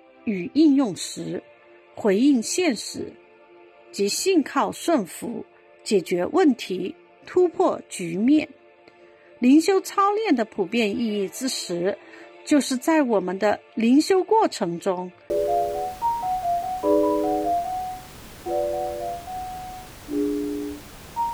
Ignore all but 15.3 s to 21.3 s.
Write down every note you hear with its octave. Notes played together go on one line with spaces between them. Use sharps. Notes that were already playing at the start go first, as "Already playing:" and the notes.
Already playing: F4 G#4 B4 D5
F5
F#5
A#5
F#5
F5
F#5
D#4 G#4 B4 D5 B5
B5
F#5
F5
F#5
F4 B4 D5 F#5
F#5
F5
F#5
D4 F4 G#4
A#5